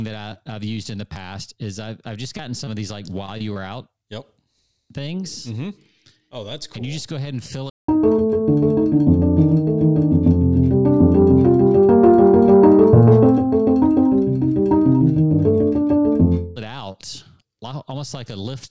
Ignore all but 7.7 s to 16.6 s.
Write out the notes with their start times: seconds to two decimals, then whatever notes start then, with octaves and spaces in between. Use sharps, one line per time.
7.88 D#4
8.03 A3
8.18 A3
8.33 A3
8.48 D3
8.62 A3
8.77 D#4
8.92 D3
9.07 F2
9.22 D4
9.37 D#3
9.51 D#3
9.67 A3
9.81 D#3
9.96 D4
10.11 F2
10.26 F2
10.41 C3
10.56 C3
10.71 G3
10.85 D4
11.00 F2
11.14 G3
11.30 C3
11.44 F4
11.59 G3
11.74 G3
11.89 A#3
12.03 F4
12.18 G3
12.34 A#3
12.48 G3
12.63 D#4
12.79 A3
12.93 A#2
13.07 A3
13.22 C4
13.37 C4
13.52 A3
13.67 C4
13.82 D#4
13.97 C4
14.11 G3
14.27 C3
14.42 D#4
14.56 G3
14.71 D#4
14.85 C3
15.01 D#3
15.16 D#3
15.31 G2
15.45 A3
15.60 D4
15.75 D4
15.90 D4
16.05 A3
16.19 F2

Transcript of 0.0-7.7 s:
that I, I've used in the past is I've, I've just gotten some of these like while you were out Yep. things. Mm-hmm. Oh, that's cool. And you just go ahead and fill